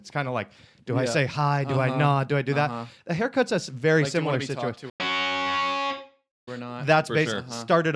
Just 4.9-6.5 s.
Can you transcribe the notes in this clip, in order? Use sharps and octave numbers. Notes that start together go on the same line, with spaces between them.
C#4 F#4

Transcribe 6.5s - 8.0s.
to or not? That's For basically sure. Uh-huh. started